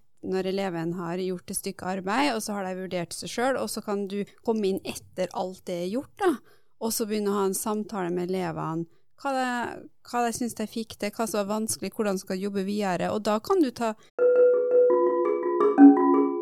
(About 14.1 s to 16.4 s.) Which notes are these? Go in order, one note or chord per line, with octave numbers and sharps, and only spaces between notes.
B4
B4
G#4
B4
F4
F4
G#4
F4
G#4
C#4
F4
G#4